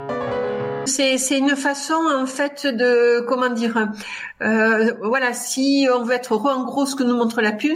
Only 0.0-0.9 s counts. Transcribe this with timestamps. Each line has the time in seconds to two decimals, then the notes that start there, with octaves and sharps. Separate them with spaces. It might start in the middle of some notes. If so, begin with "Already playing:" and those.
Already playing: C#3
0.09 B3 D5
0.21 C#5
0.27 C#2 B4
0.43 G#3
0.60 C#3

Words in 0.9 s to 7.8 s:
C'est une façon en fait de comment dire. Euh, voilà, si on veut être heureux, en gros, ce que nous montre la pub,